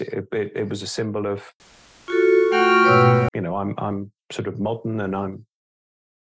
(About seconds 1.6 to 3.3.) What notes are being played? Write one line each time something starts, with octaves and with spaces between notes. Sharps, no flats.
F4 F#4 A4 C#6
A3 F4 F#4 F#5 G5 F6
G#2 B2 B4 C#5 E6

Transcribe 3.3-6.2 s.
you know, I'm I'm sort of modern and I'm